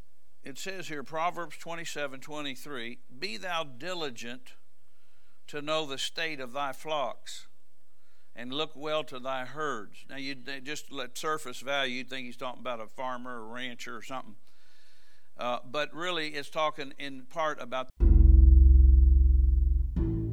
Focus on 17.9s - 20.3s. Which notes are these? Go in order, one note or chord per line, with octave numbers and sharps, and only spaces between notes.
F1 C2
A1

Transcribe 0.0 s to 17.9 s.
it says here, Proverbs 27, 23, Be thou diligent to know the state of thy flocks and look well to thy herds. Now, you just let surface value, you'd think he's talking about a farmer or rancher or something. Uh, but really, it's talking in part about